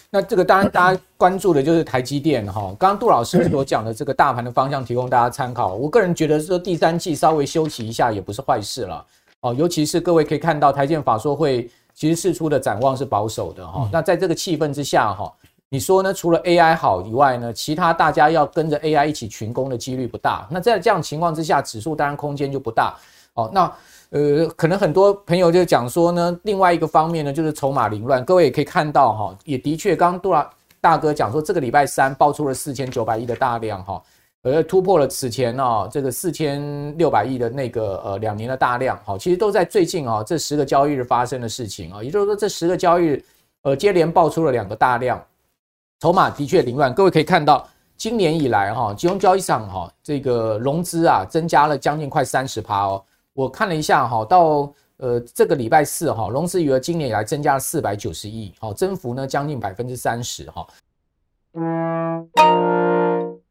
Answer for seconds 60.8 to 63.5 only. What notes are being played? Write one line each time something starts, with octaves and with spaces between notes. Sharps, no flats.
E3
F3 D4 A#4 D#5 A#5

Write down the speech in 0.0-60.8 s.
那这个当然大家关注的就是台积电哈，刚刚杜老师所讲的这个大盘的方向，提供大家参考。我个人觉得说第三季稍微休息一下也不是坏事了，哦，尤其是各位可以看到台积法说会。其实释出的展望是保守的哈，那在这个气氛之下哈，你说呢？除了 AI 好以外呢，其他大家要跟着 AI 一起群攻的几率不大。那在这样情况之下，指数当然空间就不大哦。那呃，可能很多朋友就讲说呢，另外一个方面呢，就是筹码凌乱。各位也可以看到哈，也的确，刚刚杜拉大哥讲说，这个礼拜三爆出了四千九百亿的大量哈。而突破了此前哦，这个四千六百亿的那个呃两年的大量，好，其实都在最近啊这十个交易日发生的事情啊，也就是说这十个交易日呃接连爆出了两个大量，筹码的确凌乱。各位可以看到，今年以来哈，金融交易场哈这个融资啊增加了将近快三十趴哦，我看了一下哈到。呃，这个礼拜四哈，融资余额今年以来增加了四百九十亿，好，增幅呢将近百分之三十哈。